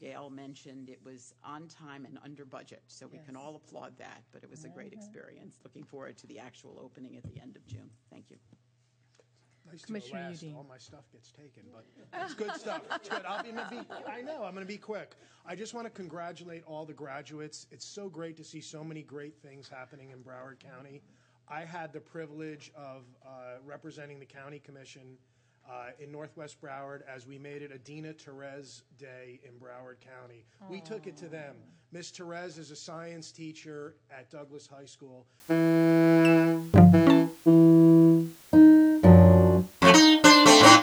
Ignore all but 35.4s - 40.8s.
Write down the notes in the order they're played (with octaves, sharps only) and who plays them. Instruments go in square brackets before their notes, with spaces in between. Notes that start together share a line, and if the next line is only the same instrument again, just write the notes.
[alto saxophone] E3
[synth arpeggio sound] E7
G2 D3 F3
[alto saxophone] E3
[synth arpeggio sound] C#4 A5
[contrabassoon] E3
[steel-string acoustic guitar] D#4
F#2 F3 F#3 D4
[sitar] F2 A3
D#4
D4 C5
A3 C4
A2 C4 D#4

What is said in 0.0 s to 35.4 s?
Gale mentioned, it was on time and under budget, so we can Yes. all applaud that. But it was a great Mhm. experience. Looking forward to the actual opening at the end of June. Thank you. Nice to Commissioner the last, Udine. all my stuff gets taken, but it's good stuff. It's good. I'll be, be, I know, I'm going to be quick. I just want to congratulate all the graduates. It's so great to see so many great things happening in Broward County. I had the privilege of uh, representing the county commission uh, in Northwest Broward as we made it Adina Therese Day in Broward County. We took it to them. Miss Therese is a science teacher at Douglas High School